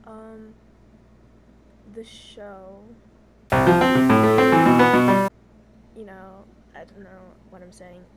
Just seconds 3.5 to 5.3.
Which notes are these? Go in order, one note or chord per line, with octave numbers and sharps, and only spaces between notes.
C2
F3
C4
C3
A2
A3
C4
E3
B2
B3
B2
G3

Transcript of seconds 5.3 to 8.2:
You know, I don't know what I'm saying.